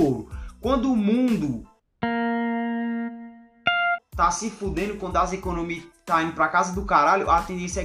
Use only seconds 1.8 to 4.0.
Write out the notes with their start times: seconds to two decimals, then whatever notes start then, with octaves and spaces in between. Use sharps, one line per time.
2.03 A#3
3.67 F5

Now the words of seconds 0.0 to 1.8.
ouro. Quando o mundo